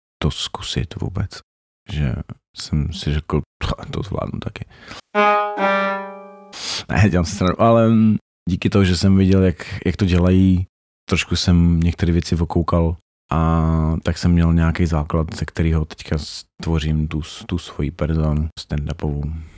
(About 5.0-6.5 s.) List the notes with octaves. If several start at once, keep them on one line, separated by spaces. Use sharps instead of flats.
G#3
G3